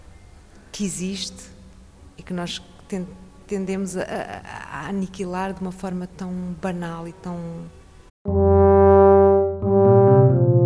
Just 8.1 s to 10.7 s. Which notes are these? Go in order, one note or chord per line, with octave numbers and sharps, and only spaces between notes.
F2 G3
G#2 G3
A#2
C3
A#2 F3